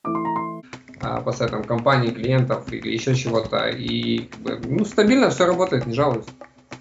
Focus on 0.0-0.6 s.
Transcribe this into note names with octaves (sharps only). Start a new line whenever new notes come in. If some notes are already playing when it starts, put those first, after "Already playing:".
E3 A3 E4 D6
C6
A#5
C6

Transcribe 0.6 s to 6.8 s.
э, по сайтам компаний, клиентов или еще чего-то. И ну, стабильно все работает, не жалуюсь.